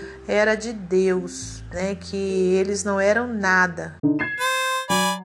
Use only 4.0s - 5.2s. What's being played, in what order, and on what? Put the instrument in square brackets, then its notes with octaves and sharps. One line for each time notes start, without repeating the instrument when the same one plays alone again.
[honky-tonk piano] D3 D#4
G#6 C7 E7
[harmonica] C5
[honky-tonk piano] F#3 [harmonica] D5 G#5 B5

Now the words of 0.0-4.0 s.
era de Deus, né? Que eles não eram nada.